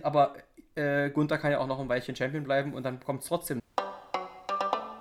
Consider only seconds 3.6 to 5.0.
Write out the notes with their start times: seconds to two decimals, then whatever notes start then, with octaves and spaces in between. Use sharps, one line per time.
3.78 G3
4.14 F#3
4.49 G3
4.61 G3
4.73 A3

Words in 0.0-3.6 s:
aber äh, Gunther kann ja auch noch ein Weilchen Champion bleiben und dann kommt es trotzdem